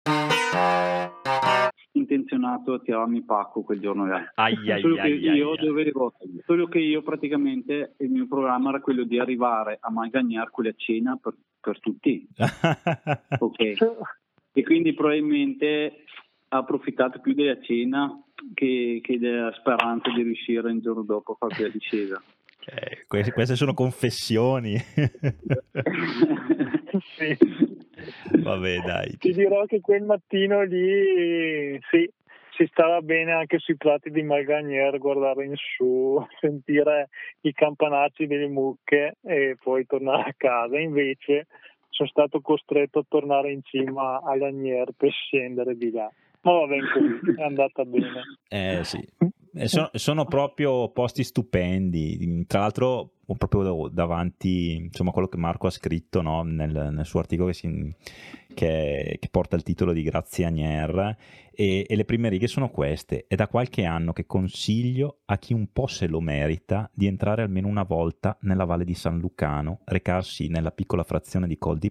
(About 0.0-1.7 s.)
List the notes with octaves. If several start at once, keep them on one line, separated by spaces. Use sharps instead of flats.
D3
B3 A#4
F2
C3
B2 G3